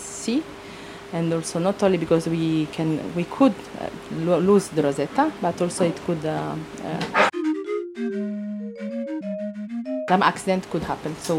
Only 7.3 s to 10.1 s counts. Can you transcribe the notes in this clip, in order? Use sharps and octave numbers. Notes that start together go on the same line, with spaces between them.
D#4 F4
D#4
G4
F4 G#4
A#3 G4
G#3
A#4
C#5
G#3
A#3 C#5
D#4
G3 D#5
G#3
G#3
A#3
C4 D#5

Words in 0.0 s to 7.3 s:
sea and also not only because we can we could uh, lose the Rosetta, but also it could uh, uh,